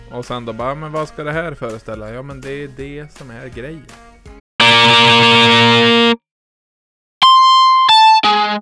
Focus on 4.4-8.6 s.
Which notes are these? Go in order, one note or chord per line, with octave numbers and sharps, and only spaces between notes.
A#3 D5
C6
A5
G#3